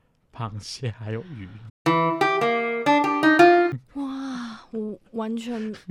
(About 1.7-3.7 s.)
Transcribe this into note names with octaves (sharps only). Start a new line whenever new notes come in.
E3
G4
A#3
D4
G4
D#4
F4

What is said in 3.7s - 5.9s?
哇，我完全